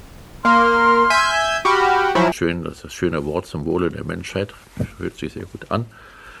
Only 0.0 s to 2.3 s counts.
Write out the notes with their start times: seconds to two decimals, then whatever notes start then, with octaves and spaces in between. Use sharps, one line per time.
0.45 A#3 C6 F6
1.10 E5 G#5 G6
1.65 F#4 G4 B5 F6
2.15 F3 F#3 E4 G#5